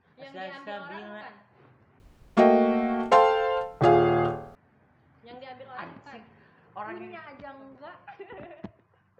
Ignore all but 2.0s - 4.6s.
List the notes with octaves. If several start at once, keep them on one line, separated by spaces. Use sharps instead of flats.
A3 A#3 F#4 D#5 G5
A4 C5 F5 G5 A5 C6
D#1 A#2 G#4 F5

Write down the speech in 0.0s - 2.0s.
yang diambil orang bukan